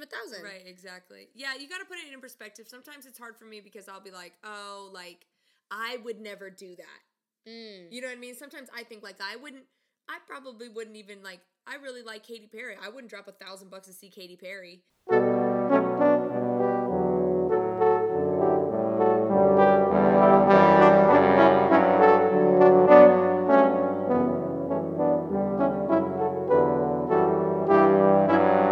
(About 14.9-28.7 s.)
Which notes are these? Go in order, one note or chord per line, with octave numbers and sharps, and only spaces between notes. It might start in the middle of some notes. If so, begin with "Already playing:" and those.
B2 G3 F#4 A4
B2 F#3 A3 C#4
B3 D4
B2 G3
G4 B4
E2 D3 F#3
A2 F#3 F#4 A4
F#4 A4
F#2 D3 F#3
E4 G4
A2 G3
F#4 A4
F#2 D3 G3
G4 B4
E2 D3 G3
E4 G4
F#2 E3 G3
D4 F#4
F#2 C#3 G3 B3 D4
C#4 E4
G2 F#3 C#4 E4
F#4 A4
G2 D3 F#3
D4 F#4
G2 F#3 B3 D4
G2 F#3 A3 C#4
F#2 C#3 E3 G3 B3
F#2 E3 G3 A3 C#4
B3 D4
E2 D3 G3
C#4 E4
F#2 C#3 F#3 C#4 E4
F#4 A4
E2 D3 F#3 G4 B4
F#2 E3 G3 F#4 A4
G2 E3 G3 E4 G4
G2 F#3 C#4 E4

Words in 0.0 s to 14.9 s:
a thousand. Right, exactly. Yeah, you got to put it in perspective. Sometimes it's hard for me because I'll be like, "Oh, like I would never do that." Mm. You know what I mean? Sometimes I think like I wouldn't. I probably wouldn't even like. I really like Katy Perry. I wouldn't drop a thousand bucks to see Katy Perry,